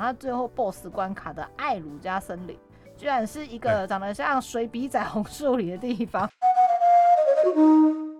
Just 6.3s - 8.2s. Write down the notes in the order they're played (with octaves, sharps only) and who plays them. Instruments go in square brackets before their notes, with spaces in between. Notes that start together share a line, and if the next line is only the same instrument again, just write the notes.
[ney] F#5
F#5
F5
F5
D#5
C#5
D#5
F#4
D#4